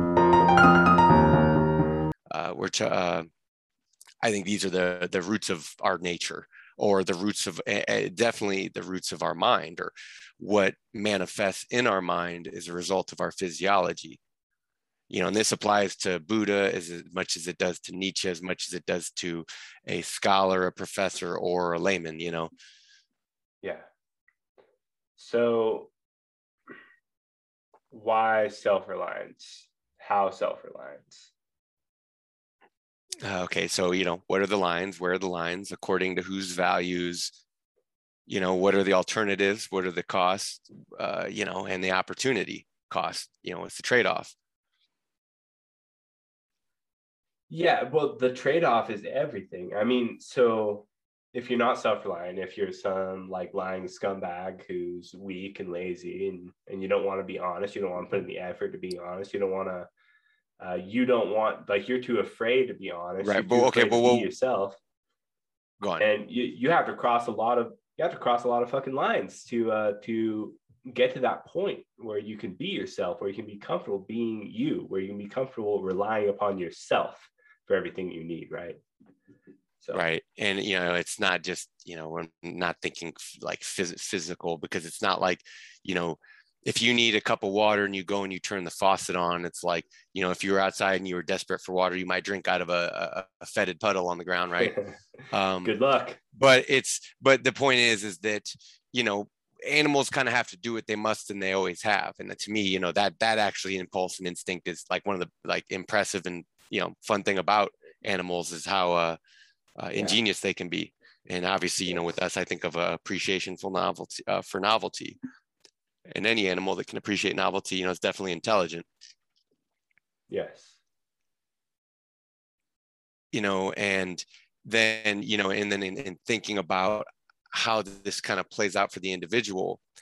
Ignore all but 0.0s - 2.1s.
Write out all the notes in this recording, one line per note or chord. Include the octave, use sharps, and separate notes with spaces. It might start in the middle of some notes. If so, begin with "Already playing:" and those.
Already playing: F2
F3 A#5
A#5
F3
G5
F6
F2 D#6
F6
F2 D#6
A#5
D#2
D#2
D#2
D#3